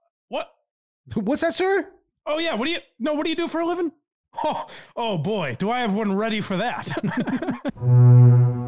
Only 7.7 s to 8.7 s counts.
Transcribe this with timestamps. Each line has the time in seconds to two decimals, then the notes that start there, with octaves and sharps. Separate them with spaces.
7.82 B2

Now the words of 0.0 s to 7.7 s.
"What? What's that, sir? Oh yeah, what do you? No, what do you do for a living? Oh, oh boy, do I have one ready for that?